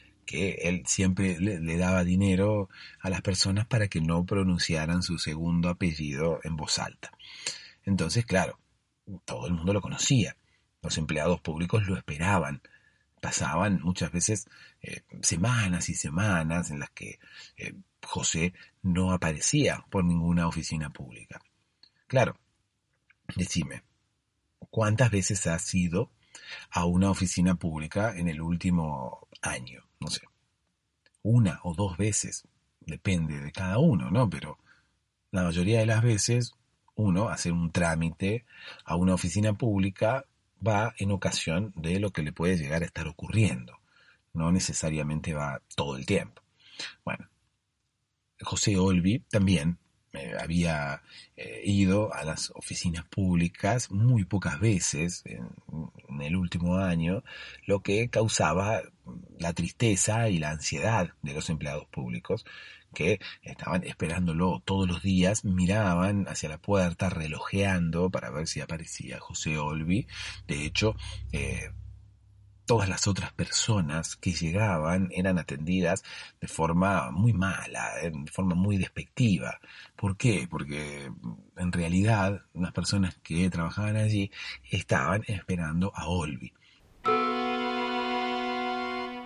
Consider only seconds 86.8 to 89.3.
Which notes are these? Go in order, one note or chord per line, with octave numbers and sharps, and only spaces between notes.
B3 F#4 A4 F5 C6 E6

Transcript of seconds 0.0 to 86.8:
que él siempre le, daba dinero a las personas para que no pronunciaran su segundo apellido en voz alta. Entonces, claro, todo el mundo lo conocía. Los empleados públicos lo esperaban pasaban muchas veces eh, semanas y semanas en las que eh, José no aparecía por ninguna oficina pública. Claro, decime, ¿cuántas veces has ido a una oficina pública en el último año? No sé, una o dos veces, depende de cada uno, ¿no? Pero la mayoría de las veces uno hace un trámite a una oficina pública va en ocasión de lo que le puede llegar a estar ocurriendo. No necesariamente va todo el tiempo. Bueno, José Olvi también eh, había eh, ido a las oficinas públicas muy pocas veces en, el último año, lo que causaba la tristeza y la ansiedad de los empleados públicos que estaban esperándolo todos los días, miraban hacia la puerta relojeando para ver si aparecía José Olvi. De hecho, eh, todas las otras personas que llegaban eran atendidas de forma muy mala, de forma muy despectiva. ¿Por qué? Porque en realidad las personas que trabajaban allí estaban esperando a Olvi